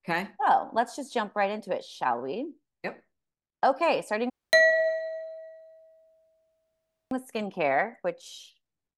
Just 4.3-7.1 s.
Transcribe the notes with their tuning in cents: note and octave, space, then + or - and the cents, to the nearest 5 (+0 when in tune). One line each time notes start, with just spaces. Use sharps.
E5 -40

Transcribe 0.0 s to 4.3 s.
Okay. So let's just jump right into it, shall we? Yep. Okay, starting